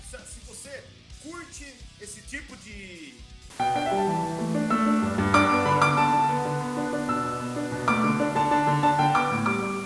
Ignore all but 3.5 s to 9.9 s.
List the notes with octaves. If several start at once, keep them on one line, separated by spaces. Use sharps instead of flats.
B2 G5
D4 G5
E5
G3
A5
E3
E3
A3
D4
A3 E6
D4
G2
G2
D4 D6
B3
D3 B5
D3 D6
D3 A5
D3
B3
D3
B3
D4
D4
B2 E6
B2
B3
D4
B2
A3 D6
D3
D4
D3 A5
D4 A5
D3
D4 A5
D3 G5
B3 D6
A2
G3 D6
G3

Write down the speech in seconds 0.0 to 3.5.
Se você curte esse tipo de,